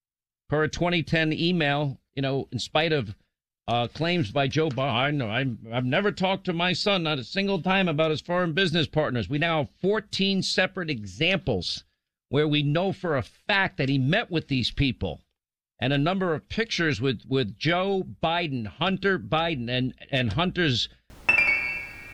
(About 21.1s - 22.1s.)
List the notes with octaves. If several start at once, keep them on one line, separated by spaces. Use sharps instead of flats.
E7
D7
C#7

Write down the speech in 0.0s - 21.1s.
per a 2010 email, you know, in spite of uh, claims by Joe Biden. I, I've never talked to my son, not a single time, about his foreign business partners. We now have 14 separate examples where we know for a fact that he met with these people and a number of pictures with, with Joe Biden, Hunter Biden, and, and Hunter's